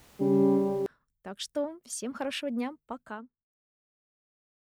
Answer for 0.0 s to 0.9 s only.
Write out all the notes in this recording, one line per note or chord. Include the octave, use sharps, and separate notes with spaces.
C#3 G3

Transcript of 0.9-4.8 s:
Так что всем хорошего дня. Пока.